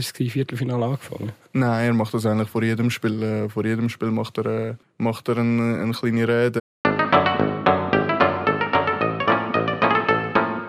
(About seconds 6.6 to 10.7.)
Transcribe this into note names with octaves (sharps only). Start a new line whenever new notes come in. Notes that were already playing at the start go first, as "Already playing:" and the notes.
G#1 D4
D#4
F#2 D3 F#3 E4
F#4
G#1
F#2 D3 F#3
G#1 G4
E4
F#2 D3 F#3 F4
G#1 A4
A#4
F#2 D3 F#3 A#4
A4
A1 D#5
C#5
A2 F3 A#3 C#4 D5
A1 D#5
D5
A2 F3 A#3 C#4 D#5
G#4
A4
A1 A4
A2 F3 A#3 C#4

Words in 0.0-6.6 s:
ist es, Viertelfinale angefangen? Nein, er macht das eigentlich vor jedem Spiel. Äh, vor jedem Spiel macht er, äh, macht er eine, eine kleine Rede.